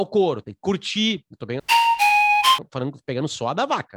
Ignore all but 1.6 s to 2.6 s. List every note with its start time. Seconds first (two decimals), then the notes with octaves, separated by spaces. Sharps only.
1.70 A#5
1.99 G#5
2.44 C6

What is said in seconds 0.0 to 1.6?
o couro, tem que curtir, estou